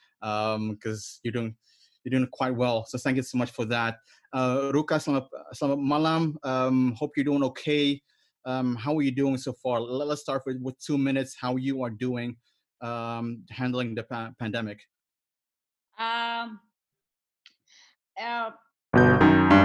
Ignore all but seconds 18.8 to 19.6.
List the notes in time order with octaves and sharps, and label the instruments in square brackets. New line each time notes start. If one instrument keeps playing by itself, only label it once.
[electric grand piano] G1 B2 G6
[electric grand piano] F#2 [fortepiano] D#3
[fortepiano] G2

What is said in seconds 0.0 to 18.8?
because um, you're doing you're doing quite well. So thank you so much for that. Rukka, selamat, malam. Um, hope you're doing okay. Um, how are you doing so far? Let's start with, with two minutes. How you are doing um, handling the pa- pandemic? Um, uh,